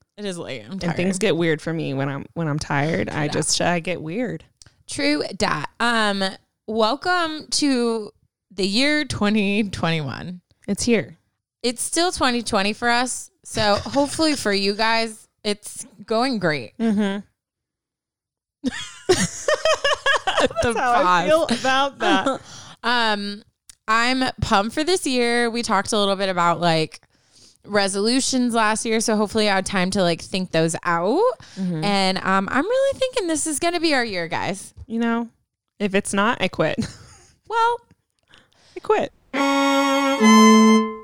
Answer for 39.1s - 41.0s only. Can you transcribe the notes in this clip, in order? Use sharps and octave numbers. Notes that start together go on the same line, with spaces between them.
C#4 A#5 C#6
A3 A4 C6